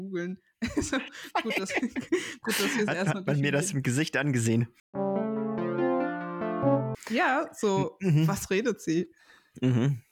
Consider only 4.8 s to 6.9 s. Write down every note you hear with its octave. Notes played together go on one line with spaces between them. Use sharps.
C#3 G3
A3
C#3
F3
C4 F4
D4
F3
A3
C3 C#4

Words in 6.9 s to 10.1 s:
Ja, so, mhm. was redet sie? Mhm.